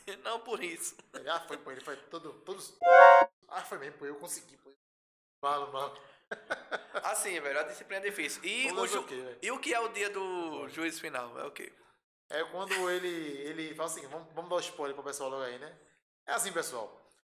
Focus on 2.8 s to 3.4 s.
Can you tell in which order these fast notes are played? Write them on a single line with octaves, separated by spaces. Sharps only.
F5 C5 F#5 C#5 A#5